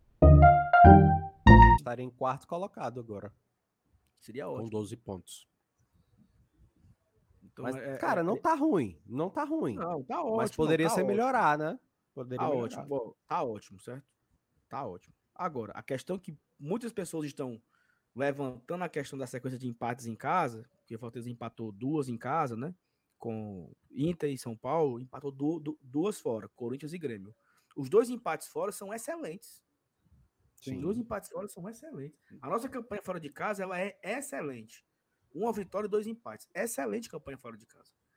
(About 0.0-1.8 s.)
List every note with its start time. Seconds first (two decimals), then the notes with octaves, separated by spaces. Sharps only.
0.22 D#2 D3 F3 D#5
0.42 F5
0.73 F5
0.84 F2 D#3 G3 G5
1.46 A1 A2 F3 A#5
1.62 A#5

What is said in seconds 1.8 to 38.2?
estaria em quarto colocado agora, Seria com ótimo. 12 pontos. Então, Mas, é- cara, é- não tá ruim, não tá ruim. Não, tá ótimo. mas poderia tá ser ótimo. melhorar, né? Poderia Tá melhorar. ótimo, pô, tá ótimo, certo? Tá ótimo. Agora, a questão que muitas pessoas estão levantando a questão da sequência de empates em casa, porque o Fortaleza empatou duas em casa, né? Com Inter e São Paulo, empatou du- du- duas fora, Corinthians e Grêmio. Os dois empates fora são excelentes. Sim. Os dois empates fora são excelentes. A nossa campanha fora de casa ela é excelente. Uma vitória e dois empates. Excelente campanha fora de casa.